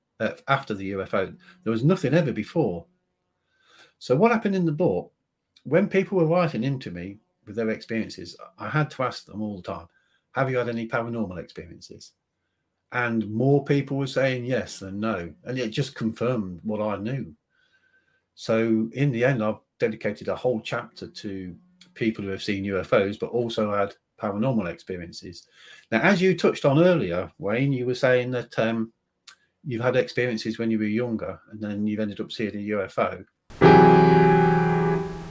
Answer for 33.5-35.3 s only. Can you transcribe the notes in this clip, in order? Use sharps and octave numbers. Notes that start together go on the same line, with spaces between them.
C3 E3 F#3 G4 G#4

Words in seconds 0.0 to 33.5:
uh, after the UFO. There was nothing ever before. So what happened in the book, when people were writing into me with their experiences, I had to ask them all the time, have you had any paranormal experiences? And more people were saying yes than no. And it just confirmed what I knew. So in the end, I've dedicated a whole chapter to people who have seen UFOs, but also had paranormal experiences. Now, as you touched on earlier, Wayne, you were saying that um, you've had experiences when you were younger and then you've ended up seeing a UFO.